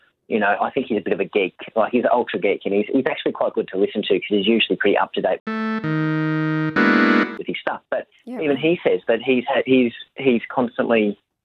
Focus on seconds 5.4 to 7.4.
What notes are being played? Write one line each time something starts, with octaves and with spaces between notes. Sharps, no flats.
A3
D#3
G#3 A#3 B3 D4 E4 F#4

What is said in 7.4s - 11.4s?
with his stuff but Yeah, even he says that he's had, he's he's constantly